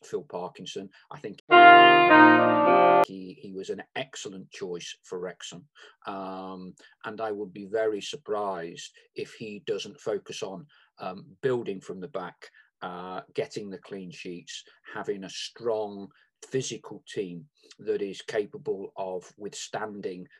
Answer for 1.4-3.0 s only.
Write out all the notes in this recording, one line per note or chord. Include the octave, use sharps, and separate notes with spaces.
C3 D#3 F4
A#2 F3 D#4
D4
C3 F3